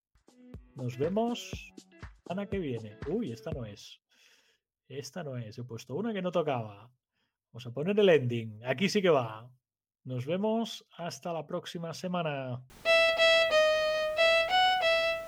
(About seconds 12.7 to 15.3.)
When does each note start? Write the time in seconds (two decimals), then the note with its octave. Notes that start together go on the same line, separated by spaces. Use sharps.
12.86 E5
13.19 E5
13.52 D#5
14.17 E5
14.50 F#5
14.82 E5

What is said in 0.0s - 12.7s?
Nos vemos Ana que viene. Uy, esta no es. Esta no es. He puesto una que no tocaba. Vamos a poner el ending. Aquí sí que va. Nos vemos hasta la próxima semana.